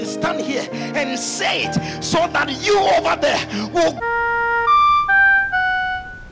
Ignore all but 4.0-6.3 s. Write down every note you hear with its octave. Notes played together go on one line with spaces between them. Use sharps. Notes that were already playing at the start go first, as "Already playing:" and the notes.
A#4
D6
G5
F#5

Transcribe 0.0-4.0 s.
stand here and say it so that you over there will